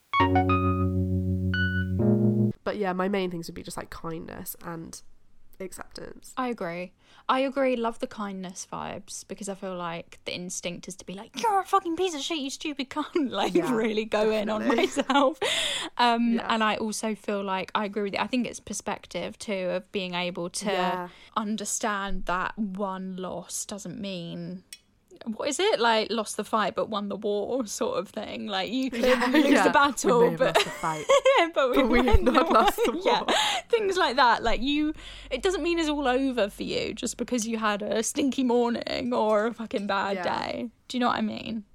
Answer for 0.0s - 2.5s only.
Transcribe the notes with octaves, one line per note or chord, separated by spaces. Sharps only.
C#6
F#2 F#3 A#5
F#5
D#6
F#6
A#2 G#3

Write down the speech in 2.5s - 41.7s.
But yeah, my main things would be just like kindness and acceptance. I agree. I agree. Love the kindness vibes because I feel like the instinct is to be like, "You're a fucking piece of shit, you stupid cunt." Like Yeah, really go in on myself. Um, Yeah. And I also feel like I agree with you. I think it's perspective too of being able to Yeah. understand that one loss doesn't mean. What is it like? Lost the fight but won the war, sort of thing. Like you could lose yeah. the battle, but the fight. yeah, but we, but we have not the lost the war. Yeah, things like that. Like you, it doesn't mean it's all over for you just because you had a stinky morning or a fucking bad Yeah. day. Do you know what I mean?